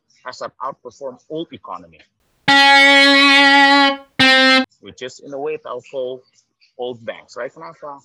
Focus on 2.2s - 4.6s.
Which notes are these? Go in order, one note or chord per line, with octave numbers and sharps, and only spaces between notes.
C#4
C4